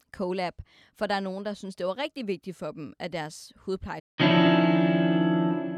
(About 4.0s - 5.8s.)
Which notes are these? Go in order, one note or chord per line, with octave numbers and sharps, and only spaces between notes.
D#3 F3 C#4 D4 E4